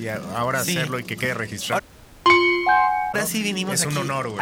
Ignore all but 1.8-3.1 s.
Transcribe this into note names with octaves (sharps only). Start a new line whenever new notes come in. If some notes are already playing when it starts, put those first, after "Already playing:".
F4 C6 C#7 F#7
F#5 G#5 G6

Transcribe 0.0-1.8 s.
Y ahora hacerlo y que quede registrado.